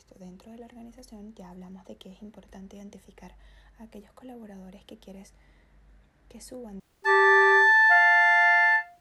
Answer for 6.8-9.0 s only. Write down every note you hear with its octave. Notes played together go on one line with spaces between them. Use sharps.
G4 A5
F5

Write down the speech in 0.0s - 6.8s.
esto? Dentro de la organización ya hablamos de que es importante identificar a aquellos colaboradores que quieres que suban